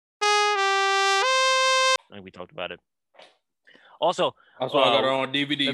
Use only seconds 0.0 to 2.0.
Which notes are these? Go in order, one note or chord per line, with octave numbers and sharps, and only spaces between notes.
G#4
G4
C5